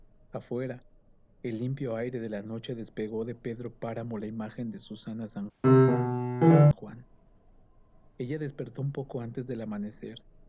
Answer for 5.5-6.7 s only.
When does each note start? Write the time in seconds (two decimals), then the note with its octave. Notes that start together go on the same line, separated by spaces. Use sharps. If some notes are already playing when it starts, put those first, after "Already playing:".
5.64 C3
5.88 B2
6.41 E3
6.50 D3